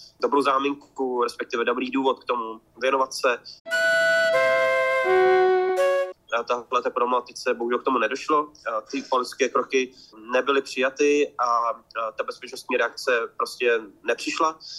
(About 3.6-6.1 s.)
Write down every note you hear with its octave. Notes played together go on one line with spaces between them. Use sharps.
E5 F#6
C5
F#4
C#5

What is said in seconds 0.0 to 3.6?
dobrou záminku, respektive dobrý důvod k tomu věnovat se